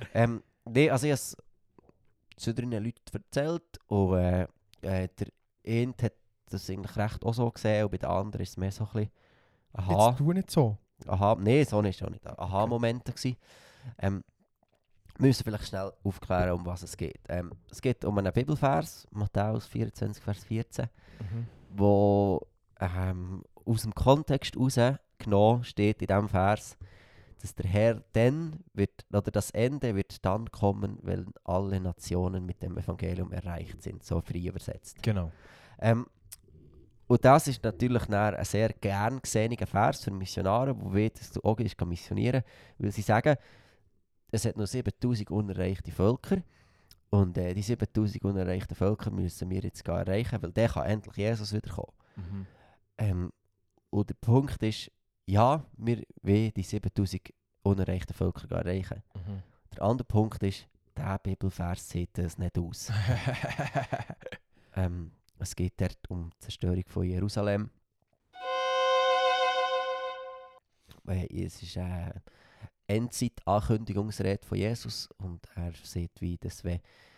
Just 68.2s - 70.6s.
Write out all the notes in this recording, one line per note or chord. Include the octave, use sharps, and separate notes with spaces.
C5 F#5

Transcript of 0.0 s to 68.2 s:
Ähm, nee, also ich habe es zu drei Leuten erzählt und äh, äh, der eine hat das eigentlich recht auch so gesehen und bei den anderen ist es mehr so ein bisschen aha, Jetzt tu nicht so. aha, nee, so es auch nicht, aha-Momente gewesen. Ähm, wir müssen vielleicht schnell aufklären, um was es geht. Ähm, es geht um einen Bibelvers, Matthäus 24, Vers 14, Mhm. wo ähm, aus dem Kontext herausgenommen steht in diesem Vers, dass der Herr dann wird, oder das Ende wird dann kommen, wenn alle Nationen mit dem Evangelium erreicht sind, so frei übersetzt. Genau. Ähm, und das ist natürlich ein sehr gern gesehener Vers für Missionare, die wollen, dass du auch gehst, missionieren weil sie sagen, es hat nur 7000 unerreichte Völker und äh, die 7000 unerreichten Völker müssen wir jetzt gehen erreichen, weil dann kann endlich Jesus wiederkommen. Mhm. Ähm, und der Punkt ist, ja, wir wollen die 7000 unerreichten Völker gehen erreichen. Mhm. Der andere Punkt ist, der Bibelvers sieht das nicht aus. Ähm, es geht dort um die Zerstörung von Jerusalem.